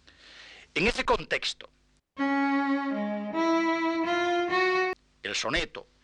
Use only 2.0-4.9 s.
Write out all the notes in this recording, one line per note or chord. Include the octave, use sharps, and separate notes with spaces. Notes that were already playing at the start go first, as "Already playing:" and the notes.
C#4
G#3
E4
F4
F#4